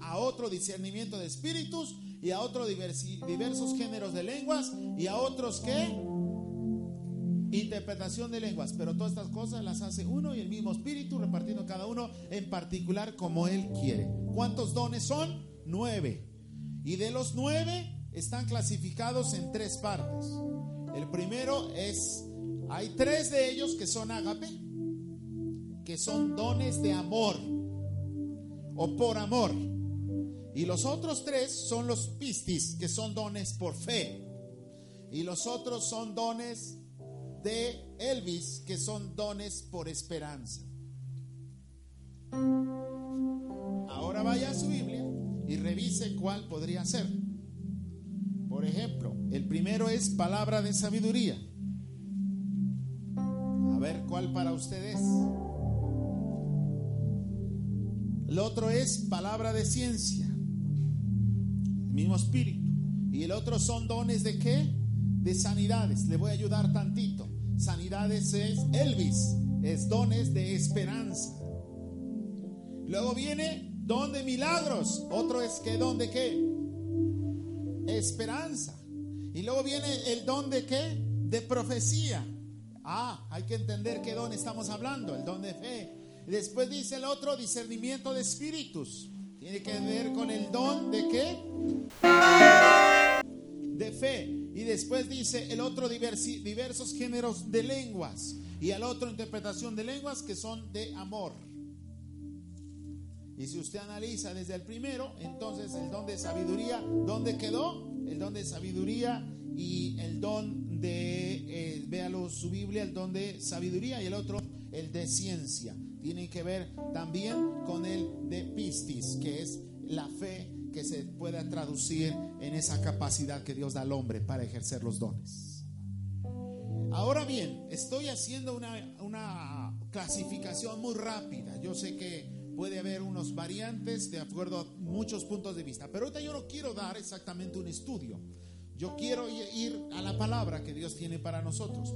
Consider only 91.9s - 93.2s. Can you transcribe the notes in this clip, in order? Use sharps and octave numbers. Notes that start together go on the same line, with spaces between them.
F3 C#4 F4
F3 F#4 F#5
D4 D#5 F5
C4 G4 C5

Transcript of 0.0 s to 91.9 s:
A otro discernimiento de espíritus. Y a otro diversos géneros de lenguas. Y a otros qué? Interpretación de lenguas. Pero todas estas cosas las hace uno y el mismo espíritu repartiendo cada uno en particular como él quiere. ¿Cuántos dones son? Nueve. Y de los nueve están clasificados en tres partes. El primero es, hay tres de ellos que son agape, que son dones de amor o por amor. Y los otros tres son los pistis, que son dones por fe. Y los otros son dones de Elvis, que son dones por esperanza. Ahora vaya a su Biblia y revise cuál podría ser. Por ejemplo, el primero es palabra de sabiduría. A ver cuál para ustedes. El otro es palabra de ciencia. El mismo espíritu. Y el otro son dones de qué? De sanidades. Le voy a ayudar tantito. Sanidades es Elvis. Es dones de esperanza. Luego viene don de milagros. Otro es que don de qué? esperanza. Y luego viene el don de qué? De profecía. Ah, hay que entender qué don estamos hablando, el don de fe. Después dice el otro, discernimiento de espíritus. Tiene que ver con el don de qué?